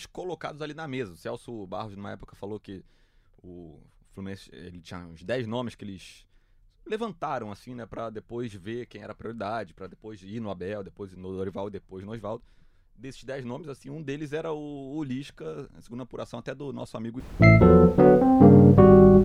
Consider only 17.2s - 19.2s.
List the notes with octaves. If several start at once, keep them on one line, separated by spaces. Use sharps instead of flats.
A1 A2 E5 C7
E2 F3 F#3 B3 A4
D3 F#3 B3
C4
G2 C#3 A#3
G#1 G3 F#4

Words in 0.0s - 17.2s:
colocados ali na mesa. O Celso Barros, numa época, falou que o Fluminense ele tinha uns 10 nomes que eles levantaram, assim, né, pra depois ver quem era a prioridade, pra depois ir no Abel, depois no Dorival, depois no Oswaldo. Desses 10 nomes, assim, um deles era o, o Lisca, a segunda apuração até do nosso amigo